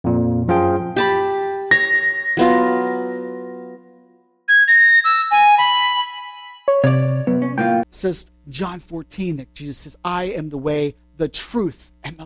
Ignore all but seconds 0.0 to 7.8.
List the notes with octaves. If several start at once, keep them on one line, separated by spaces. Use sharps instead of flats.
F2 A#2
F#2 F3 F4 G#4 G5
G4 A5 B5
C#5 A#6
F#3 B3 F4
G#6
A#6
E6
G#5
B5
C#5
C3 C#5 D5
F#2 B3
C#4
A2 A#3 F4 G5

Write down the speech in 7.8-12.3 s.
It says John 14 that Jesus says, I am the way, the truth, and the